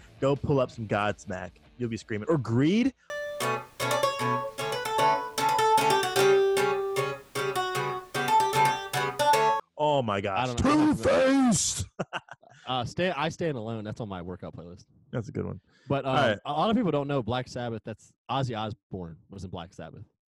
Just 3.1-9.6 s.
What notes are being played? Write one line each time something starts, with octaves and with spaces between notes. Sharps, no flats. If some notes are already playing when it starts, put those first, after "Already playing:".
Already playing: D5
B2 A3 C#4
B2 A3 C#4 C#5
D5
C#5
B2 A3 C#4
D3 A3 C#4 C#5
B4
A4
D3 A3 C#4 B4
D3 A3 C#4 A4
B4
A4
D3 A3 C#4 A4
G4
F#4
C#3 G3 C#4 G4
C#3 G3 C#4
C#3 G3 C#4
C#3 G3 C#4 G4
F#4
C#3 G3 B3
C#3 G3 B3 G4
A4
G4
C#3 G3 B3 A4
G4
C#3 G3 B3 F#4
D4
D3 A3 C#4 C#5